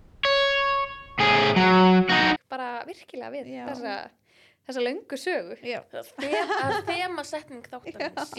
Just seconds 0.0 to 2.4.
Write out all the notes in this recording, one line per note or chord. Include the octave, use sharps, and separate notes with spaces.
C#5
A2 G#4
F#3
D#4 F#4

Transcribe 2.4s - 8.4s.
bara virkilega við Já. þessa, þessa löngu sögu. Já, Það er þemasetning þáttarins.